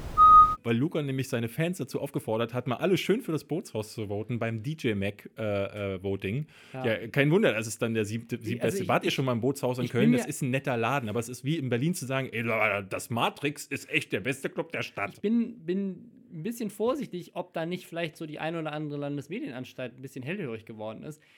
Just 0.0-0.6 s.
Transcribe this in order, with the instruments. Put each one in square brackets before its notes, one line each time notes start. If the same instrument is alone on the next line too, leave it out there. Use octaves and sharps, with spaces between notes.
[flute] D#6